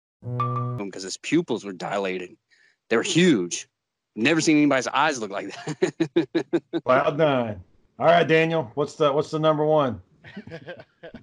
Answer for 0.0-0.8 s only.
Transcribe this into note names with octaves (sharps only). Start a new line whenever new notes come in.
B2
D6
D6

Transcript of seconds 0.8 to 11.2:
him because his pupils were dilated. They were huge. Never seen anybody's eyes look like that. Cloud nine. All right, Daniel. What's the what's the number one? well,